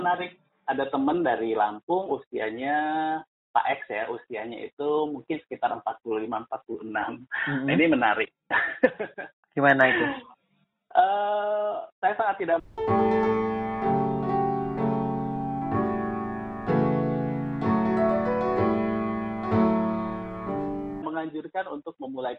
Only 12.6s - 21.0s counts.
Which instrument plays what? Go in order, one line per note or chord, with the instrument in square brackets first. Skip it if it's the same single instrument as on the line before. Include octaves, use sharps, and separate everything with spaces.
[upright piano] A4
A2 G3 G4
A4
A4
A4
C#3 F#3 A3 G4
F#4
G4
C#3 F#3 A3
E4
A2 G3 F#4
C#3 E3 A3 F#4
A2 F#3 A3 F#4
F#4
E5
D5
B4
F#4
A2 G3 E4
F#4
A2 F#3 A3 E4
D3 G3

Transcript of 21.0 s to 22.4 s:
menganjurkan untuk memulai